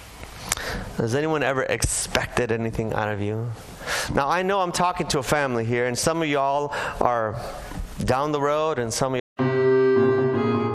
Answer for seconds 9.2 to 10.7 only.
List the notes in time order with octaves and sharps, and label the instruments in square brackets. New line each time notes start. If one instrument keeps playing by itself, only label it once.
[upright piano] C3 [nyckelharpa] G4
[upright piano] A#2
C3
C3
[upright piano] A#2 [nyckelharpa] G#4
[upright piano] A#2
A#2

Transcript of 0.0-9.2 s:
Has anyone ever expected anything out of you? Now, I know I'm talking to a family here, and some of y'all are down the road, and some of